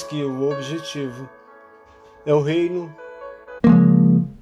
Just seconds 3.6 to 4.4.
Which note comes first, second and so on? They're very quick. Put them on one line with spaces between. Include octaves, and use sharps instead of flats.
A#3 F3 G#3 C#3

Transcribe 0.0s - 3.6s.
que o objetivo é o reino.